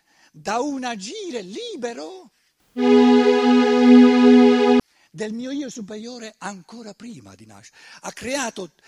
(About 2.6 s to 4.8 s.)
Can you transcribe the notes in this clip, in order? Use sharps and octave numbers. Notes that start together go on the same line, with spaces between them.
B3 G#4